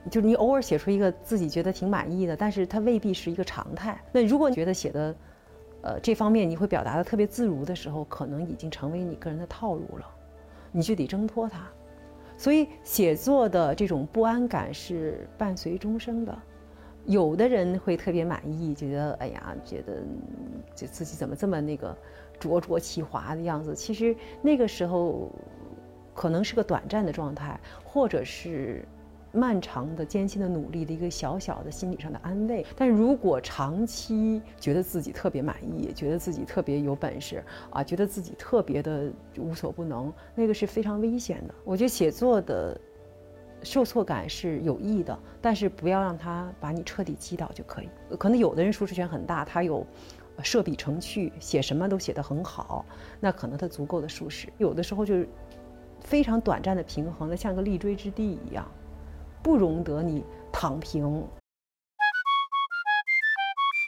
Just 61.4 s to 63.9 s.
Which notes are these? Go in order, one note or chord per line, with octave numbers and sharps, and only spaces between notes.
G#5
F#6
C#6
C#6
F6
G#5
C7
A6
G5
C#6
D7